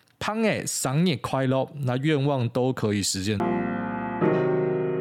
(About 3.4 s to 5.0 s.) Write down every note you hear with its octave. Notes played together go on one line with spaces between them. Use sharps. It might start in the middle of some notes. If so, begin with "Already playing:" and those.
Already playing: C2 A#2 F3
C3 D#3 F#3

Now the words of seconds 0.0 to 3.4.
胖哎生日快乐，那愿望都可以实现。